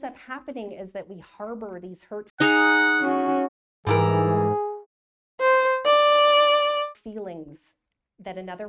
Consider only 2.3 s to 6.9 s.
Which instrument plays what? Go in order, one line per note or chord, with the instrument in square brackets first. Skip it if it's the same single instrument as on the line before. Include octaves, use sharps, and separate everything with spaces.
[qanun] D#4 G#4 A#5 [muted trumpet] F#5
[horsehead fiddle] C#4 F#4
[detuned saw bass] G#2 [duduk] E3 [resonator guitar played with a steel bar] G3 E4 A#4 [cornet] G#4
[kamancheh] C5
D5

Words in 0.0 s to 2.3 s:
up happening is that we harbor these hurt